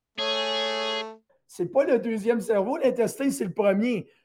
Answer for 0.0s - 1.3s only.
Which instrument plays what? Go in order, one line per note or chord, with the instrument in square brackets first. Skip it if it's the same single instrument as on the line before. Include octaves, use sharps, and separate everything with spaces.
[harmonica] A3 [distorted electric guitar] G#4 [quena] C#5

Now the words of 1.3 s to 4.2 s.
ce n'est pas le deuxième cerveau, l'intestin, c'est le premier.